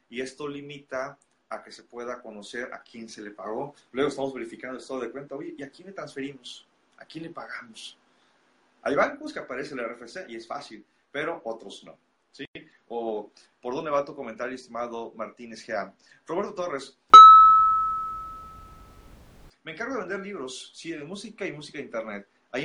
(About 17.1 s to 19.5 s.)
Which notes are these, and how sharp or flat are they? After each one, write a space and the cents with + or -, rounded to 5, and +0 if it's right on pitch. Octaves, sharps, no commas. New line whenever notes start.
E6 -25